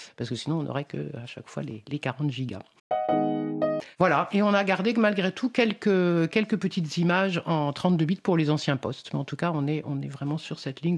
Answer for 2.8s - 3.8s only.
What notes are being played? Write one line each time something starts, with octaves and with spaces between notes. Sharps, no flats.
D#5 F#5
D#3 G#3 B3 D#4 D#5 F#5
D#5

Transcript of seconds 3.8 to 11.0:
Voilà, et on a gardé malgré tout quelques, quelques petites images en 32 bits pour les anciens postes, mais en tout cas on est, on est vraiment sur cette ligne